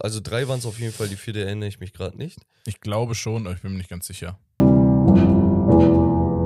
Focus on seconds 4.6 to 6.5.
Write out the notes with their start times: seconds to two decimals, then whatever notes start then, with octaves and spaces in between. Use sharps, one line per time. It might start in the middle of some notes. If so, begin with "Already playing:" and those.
Already playing: D2 C3 E3 G3
5.04 G1 F2 E3
5.68 F1 E2 E3